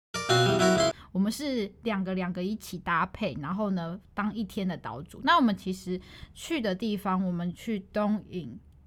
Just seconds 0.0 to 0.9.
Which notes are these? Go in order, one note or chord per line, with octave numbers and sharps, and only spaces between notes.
A#4 D5
B2 C4 F4 F#4
E2 G3
F#3 E4 F#4 A#4
C#2 E4 C6